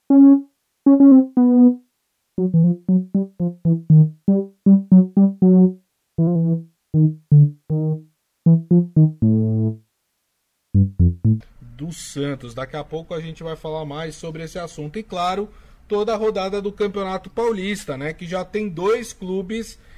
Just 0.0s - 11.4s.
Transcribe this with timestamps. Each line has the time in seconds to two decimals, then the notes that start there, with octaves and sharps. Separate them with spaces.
0.10 C#4
0.86 C#4
1.00 C#4
1.12 C4
1.37 B3
2.38 F#3
2.54 E3
2.64 F3
2.89 F#3
3.15 G3
3.40 F3
3.65 E3
3.90 D#3
4.28 G3
4.66 G3
4.92 F#3
5.17 G3
5.42 F#3
6.18 E3
6.27 F3
6.35 E3
6.94 D#3
7.32 D3
7.70 D#3
8.46 E3
8.71 F3
8.96 D#3
9.22 A2
10.75 G2
11.00 F2
11.25 A2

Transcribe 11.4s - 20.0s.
do Santos? Daqui a pouco a gente vai falar mais sobre esse assunto. E claro, toda a rodada do Campeonato Paulista, né? Que já tem dois clubes